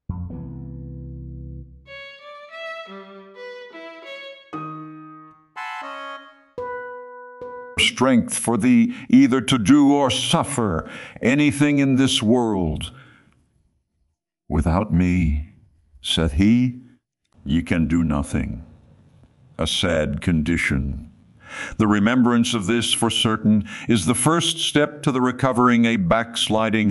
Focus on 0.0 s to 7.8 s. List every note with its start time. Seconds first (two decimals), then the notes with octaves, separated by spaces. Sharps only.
0.09 F2
0.30 C2 E3 B3
1.87 C#5
2.21 D5
2.51 E5
2.89 G3
3.36 B4
3.73 E4
4.04 C#5
4.53 D#3 D#6
5.57 F#5 G#5 A5 B5 C6 E6
5.82 C#4 D#5
6.58 B4
7.42 B4